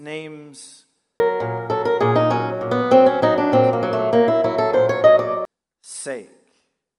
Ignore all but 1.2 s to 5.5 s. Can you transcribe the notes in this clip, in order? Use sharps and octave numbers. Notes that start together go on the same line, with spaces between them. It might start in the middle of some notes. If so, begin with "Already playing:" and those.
Already playing: F#3 A#4
A#2
F#3 A4
A#4
A#2 G#4
D#4
F#3 C#4
A#2
B3
F#3 C4
C#4
F#3 D#4
D4
A#2 C4
A#3
F#3
A3
F#3 A#3
E4
F#3 E4
A4
A#2 C5
C#5
F#3 D#5
D5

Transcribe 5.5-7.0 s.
sake.